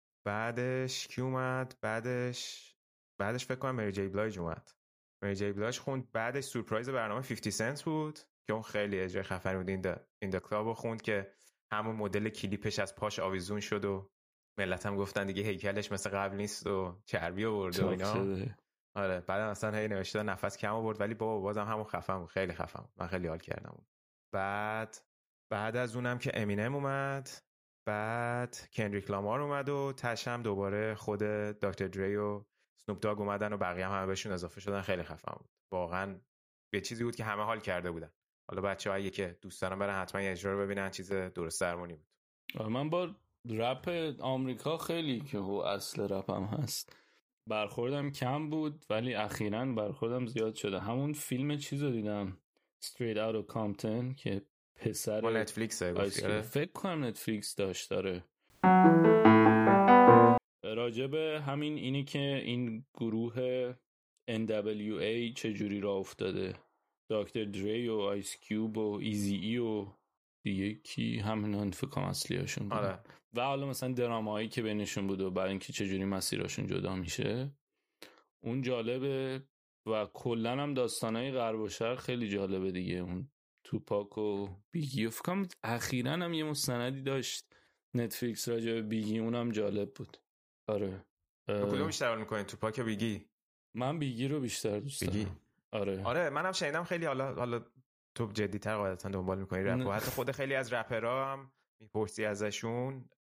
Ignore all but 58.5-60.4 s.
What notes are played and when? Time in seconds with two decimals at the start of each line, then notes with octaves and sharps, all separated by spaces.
58.64 F#3
58.84 E3
59.04 A3
59.25 A2
59.46 A2
59.67 G3
59.88 B3
60.07 A#2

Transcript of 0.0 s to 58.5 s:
بعدش کی اومد؟ بعدش بعدش فکر کنم مری جی بلایج اومد. مری جی بلایج خوند بعدش سورپرایز برنامه 50 سنت بود. که اون خیلی اجرای خفن بود. In Da Club خوند که همون مدل کلیپش از پاش آویزون شد و ملت هم گفتن دیگه هیکلش مثل قبل نیست و چربی آورده و اینا. آره بعد اصلا هی نوشته نفس کم آورد ولی بابا بازم همون خفن بود خیلی خفن بود. من خیلی حال کردم. بعد بعد از اونم که امینم اومد بعد کندریک لامار اومد و تشم دوباره خود دکتر دری و سنوپ داگ اومدن و بقیه هم همه بهشون اضافه شدن. خیلی خفن بود. واقعا به چیزی بود که همه حال کرده بودن. حالا بچه هایی که دوست دارن برن حتما اجرا رو ببینن چیز درست درمونی بود. من با رپ آمریکا خیلی که هو اصل رپم هست. برخوردم کم بود ولی اخیرا برخوردم زیاد شده. همون فیلم چیز رو دیدم Straight Out of Compton که پسر نتفلیکس آره. فکر کنم نتفلیکس داشت داره